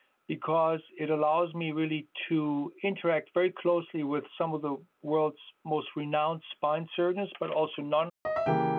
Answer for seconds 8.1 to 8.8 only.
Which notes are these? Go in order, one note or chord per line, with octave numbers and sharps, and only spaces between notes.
D#5
E5
C#3 E3 A#3 G4 G5